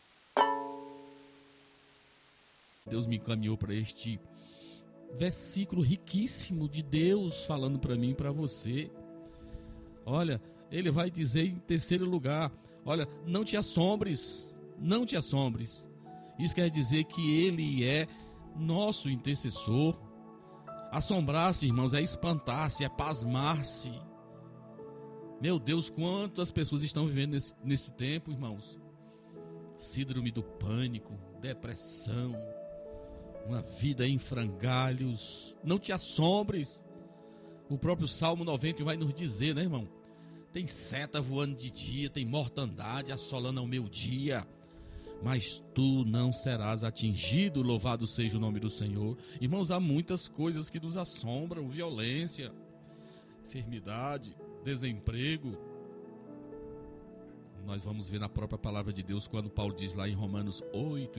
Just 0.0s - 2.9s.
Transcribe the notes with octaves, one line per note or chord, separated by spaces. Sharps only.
C#3 A4 B5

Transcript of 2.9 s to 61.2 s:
Deus me encaminhou para este versículo riquíssimo de Deus falando para mim e para você. Olha, ele vai dizer em terceiro lugar: olha, não te assombres, não te assombres. Isso quer dizer que ele é nosso intercessor. Assombrar-se, irmãos, é espantar-se, é pasmar-se. Meu Deus, quantas pessoas estão vivendo nesse, nesse tempo, irmãos? síndrome do pânico, depressão, uma vida em frangalhos. Não te assombres. O próprio Salmo 90 vai nos dizer, né, irmão? Tem seta voando de dia, tem mortandade assolando ao meu dia. Mas tu não serás atingido, louvado seja o nome do Senhor. Irmãos, há muitas coisas que nos assombram: violência, enfermidade, desemprego, nós vamos ver na própria palavra de Deus quando Paulo diz lá em Romanos 8